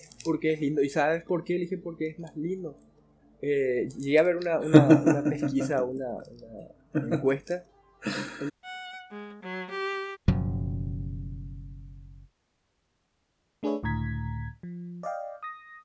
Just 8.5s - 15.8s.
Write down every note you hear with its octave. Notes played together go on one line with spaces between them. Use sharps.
F#5
G#3
F#3
G4
F#1 F#2 B2 F3
A3 D4 G#4 B4 C#5 E5
C#2 A2 D3 A#5 G#6 B6
F3
D5 D#5 F5 G5
D#6 A#6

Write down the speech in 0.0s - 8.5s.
porque es lindo? ¿Y sabes por qué eligen? Porque es más lindo. Eh, llegué a ver una, una, una pesquisa, una, una- encuestas en